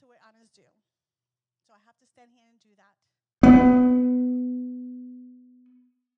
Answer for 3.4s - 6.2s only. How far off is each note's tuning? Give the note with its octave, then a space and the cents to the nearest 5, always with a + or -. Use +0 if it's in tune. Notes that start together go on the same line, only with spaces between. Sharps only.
B3 +20